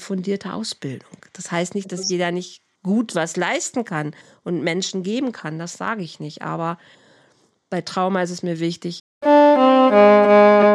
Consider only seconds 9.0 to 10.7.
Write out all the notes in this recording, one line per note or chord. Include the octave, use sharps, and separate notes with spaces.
D4
C4
G#3
G#3